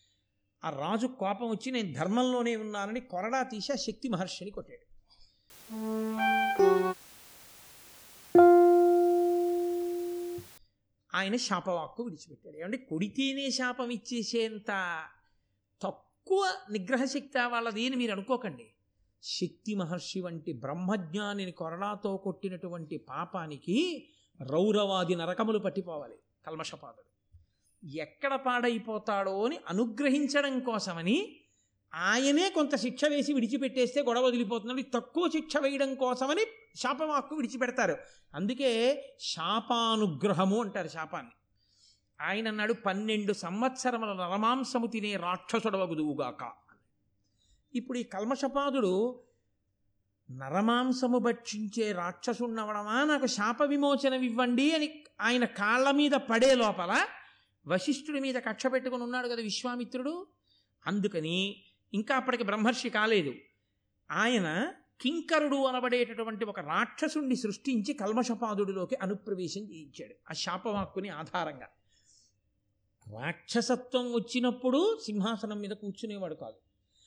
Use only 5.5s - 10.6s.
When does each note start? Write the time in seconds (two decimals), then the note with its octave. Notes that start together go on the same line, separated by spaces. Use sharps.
5.70 A3
6.18 G5
6.59 F#3 F#4 G4
8.35 F4 F5